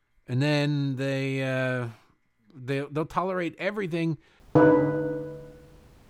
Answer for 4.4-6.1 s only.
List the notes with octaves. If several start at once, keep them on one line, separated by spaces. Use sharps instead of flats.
D3 D#4 B4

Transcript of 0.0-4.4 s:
And then they, uh, they, they'll tolerate everything